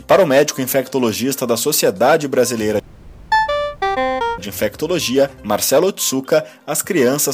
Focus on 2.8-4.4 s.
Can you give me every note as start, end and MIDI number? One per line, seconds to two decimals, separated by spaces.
3.32 3.44 81
3.49 3.69 74
3.82 3.96 67
3.97 4.18 60
4.21 4.34 70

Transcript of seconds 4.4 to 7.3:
de Infectologia, Marcelo Otsuka, as crianças